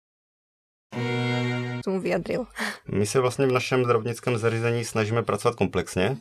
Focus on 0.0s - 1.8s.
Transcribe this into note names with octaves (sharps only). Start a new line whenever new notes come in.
B2 A#4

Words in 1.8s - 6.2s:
tomu vyjadril. My se vlastně v našem zdravotnickém zařízení snažíme pracovat komplexně,